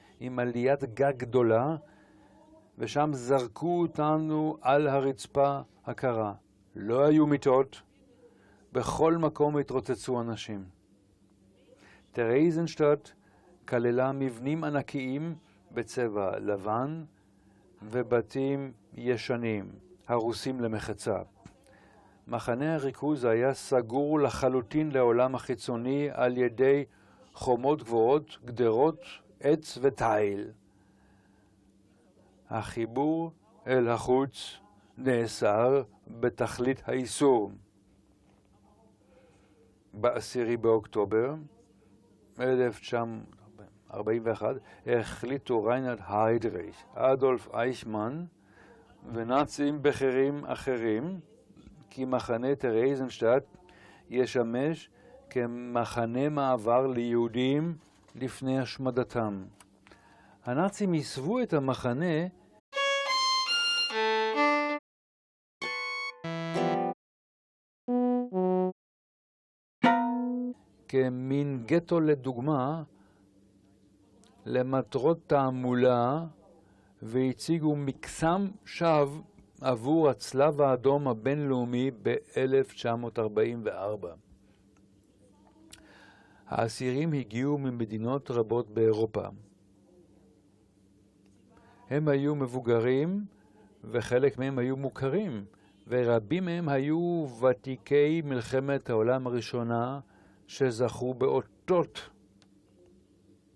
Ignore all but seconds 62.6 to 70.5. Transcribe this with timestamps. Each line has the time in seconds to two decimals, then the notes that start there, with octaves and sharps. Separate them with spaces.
62.74 C#5
63.08 C6
63.48 F6
63.92 A3
64.35 D4
65.62 B4 A5 C6 C#6
66.24 E3
66.54 F3 G3 B3
67.88 B3
68.33 F#3
69.84 B3 A#4 B4 F5 A#5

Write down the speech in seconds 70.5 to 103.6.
כמין גטו לדוגמה למטרות תעמולה והציגו מקסם שווא עבור הצלב האדום הבינלאומי ב-1944. האסירים הגיעו ממדינות רבות באירופה. הם היו מבוגרים וחלק מהם היו מוכרים, ורבים מהם היו ותיקי מלחמת העולם הראשונה שזכו באותות.